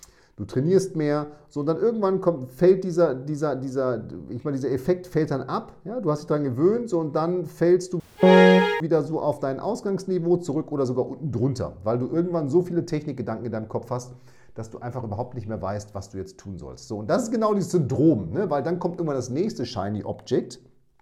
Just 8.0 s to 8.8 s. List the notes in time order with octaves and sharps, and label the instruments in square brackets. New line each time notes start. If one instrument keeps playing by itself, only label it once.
[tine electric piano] F#3 [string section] G#4 A#4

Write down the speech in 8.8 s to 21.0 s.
wieder so auf dein Ausgangsniveau zurück oder sogar unten drunter, weil du irgendwann so viele Technikgedanken in deinem Kopf hast, dass du einfach überhaupt nicht mehr weißt, was du jetzt tun sollst. So, und das ist genau dieses Syndrom, ne? weil dann kommt irgendwann das nächste Shiny Object,